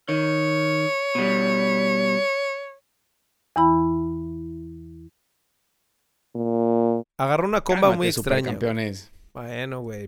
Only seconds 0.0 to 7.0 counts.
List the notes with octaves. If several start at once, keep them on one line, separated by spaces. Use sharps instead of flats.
D#3 C#5
B2 G3
E2 E3 E4 B5
A#2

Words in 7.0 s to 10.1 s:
Agarró una comba Cálmate, muy extraña. Bueno, güey.